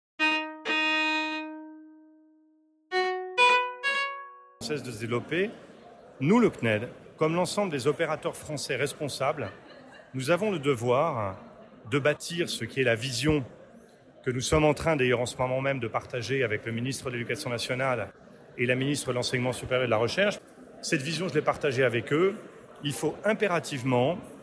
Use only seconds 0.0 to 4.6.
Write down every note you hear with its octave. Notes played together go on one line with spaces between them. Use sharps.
D#4
D#4
F#4
B4
C#5